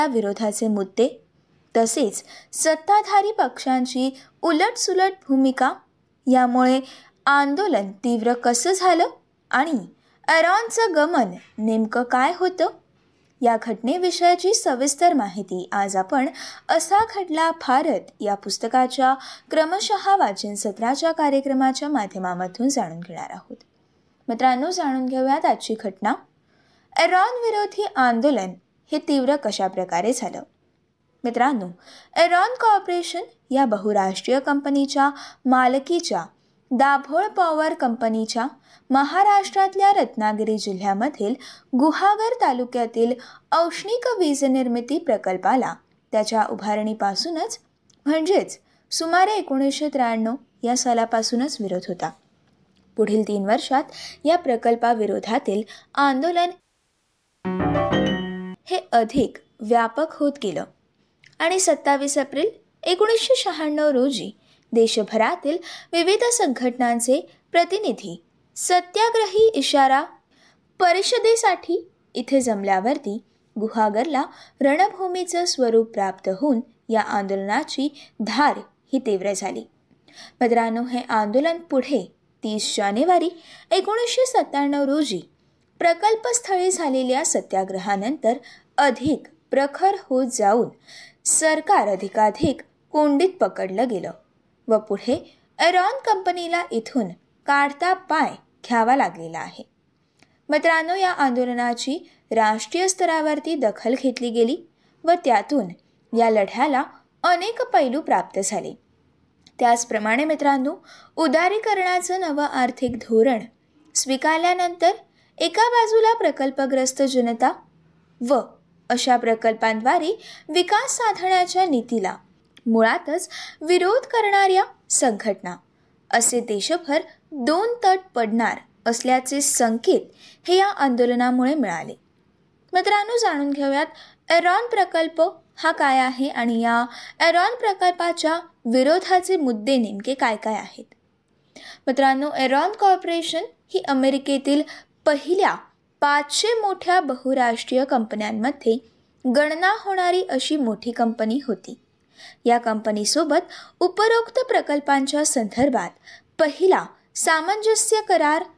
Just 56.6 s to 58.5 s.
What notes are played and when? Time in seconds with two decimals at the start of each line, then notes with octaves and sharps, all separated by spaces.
57.45 F#3
57.60 A1 D2
57.75 D5 E5 G5 C#6
57.91 C2 D#3 C5 A#6 G7
58.06 F#3 F#7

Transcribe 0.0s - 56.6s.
विरोधाचे मुद्दे तसेच सत्ताधारी पक्षांची उलटसुलट भूमिका यामुळे आंदोलन तीव्र कसं झालं आणि अरॉनचं गमन नेमकं काय होतं? या घटनेविषयाची सविस्तर माहिती आज आपण असा घडला भारत या पुस्तकाच्या क्रमशः वाचन सत्राच्या कार्यक्रमाच्या माध्यमामधून जाणून घेणार आहोत. मित्रांनो जाणून घेऊयात आजची घटना. एरॉन विरोधी आंदोलन हे तीव्र कशा प्रकारे झालं? मित्रांनो एरॉन कॉर्पोरेशन या बहुराष्ट्रीय कंपनीच्या मालकीच्या दाभोळ पॉवर कंपनीच्या महाराष्ट्रातल्या रत्नागिरी जिल्ह्यामधील गुहागर तालुक्यातील औष्णिक वीज निर्मिती प्रकल्पाला त्याच्या उभारणीपासूनच म्हणजेच सुमारे एकोणीसशे त्र्याण्णव या सालापासूनच विरोध होता. पुढील तीन वर्षात या प्रकल्पाविरोधातील आंदोलन